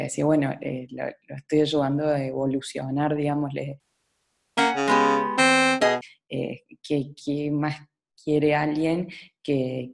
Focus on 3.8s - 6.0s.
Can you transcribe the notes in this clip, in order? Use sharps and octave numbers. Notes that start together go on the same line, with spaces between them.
A#3 C#4 F#5
C#3
G#3 B3 G4
E2 C4
B2 G#4 D#5